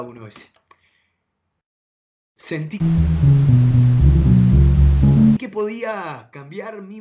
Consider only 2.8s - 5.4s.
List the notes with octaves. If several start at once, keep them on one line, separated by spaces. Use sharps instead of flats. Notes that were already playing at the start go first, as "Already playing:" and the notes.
Already playing: E3
D#2
C#3
B2
B2
C#2
D#3
E3
B2 F#3
C#2
C#2
C#3 G#3
A3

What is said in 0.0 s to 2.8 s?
uno ese. Sentí